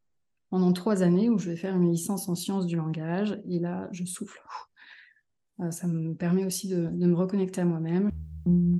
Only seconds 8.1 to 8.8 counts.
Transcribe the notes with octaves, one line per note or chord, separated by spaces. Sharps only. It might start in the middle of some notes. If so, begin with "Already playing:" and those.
Already playing: D#2
F3